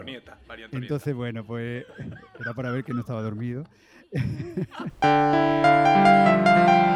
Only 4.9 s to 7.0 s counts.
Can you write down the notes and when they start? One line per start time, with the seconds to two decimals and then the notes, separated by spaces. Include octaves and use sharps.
5.02 D3 G5
5.33 E4
5.64 D3 F5
5.85 G5
5.95 G3
6.05 F5
6.26 F3 E5
6.46 F5
6.56 F3
6.68 G5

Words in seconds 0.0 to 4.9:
Antonieta, María Antonieta. Entonces, bueno, pues era para ver que no estaba dormido.